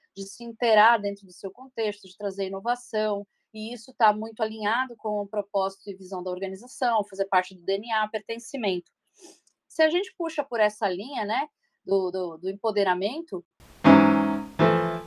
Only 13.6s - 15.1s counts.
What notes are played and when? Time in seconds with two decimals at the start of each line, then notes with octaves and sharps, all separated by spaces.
13.84 G#2 E3 F#3 C#4 D#4 E4
14.59 E3 F3 A3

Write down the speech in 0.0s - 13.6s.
de se inteirar dentro do seu contexto, de trazer inovação, e isso está muito alinhado com o propósito e visão da organização, fazer parte do DNA, pertencimento. Se a gente puxa por essa linha, né, do, do, do empoderamento,